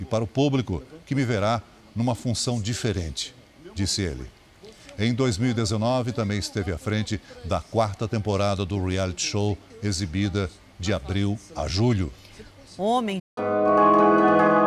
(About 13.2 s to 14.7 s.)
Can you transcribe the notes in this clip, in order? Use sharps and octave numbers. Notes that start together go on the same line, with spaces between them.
G#2 B3 B4
E3 F#4
G#3 G#4
G#2 B3 G#4 B4
B3 B4
E3
G#3 G#4